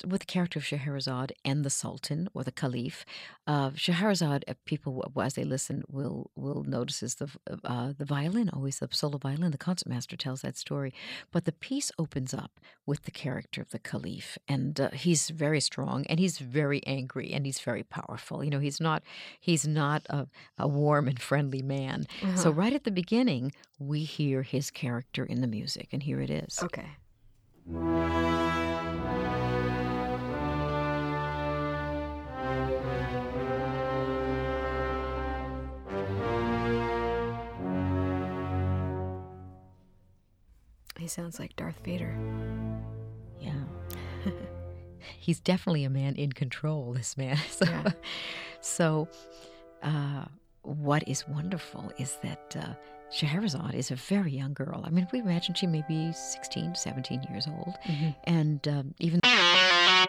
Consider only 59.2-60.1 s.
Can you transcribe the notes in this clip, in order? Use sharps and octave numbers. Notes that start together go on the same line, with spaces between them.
B3
F3
F#3
F3
F#3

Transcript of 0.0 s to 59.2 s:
with the character of Scheherazade and the Sultan or the Caliph, uh, Scheherazade, uh, people as they listen will will notice is the uh, the violin always the solo violin. The concertmaster tells that story, but the piece opens up with the character of the Caliph, and uh, he's very strong and he's very angry and he's very powerful. You know, he's not he's not a, a warm and friendly man. So right at the beginning, we hear his character in the music, and here it is. Okay. He sounds like Darth Vader. Yeah. He's definitely a man in control, this man. So, Yeah. so uh, what is wonderful is that uh, Scheherazade is a very young girl. I mean, we imagine she may be 16, 17 years old. Mm-hmm. And um, even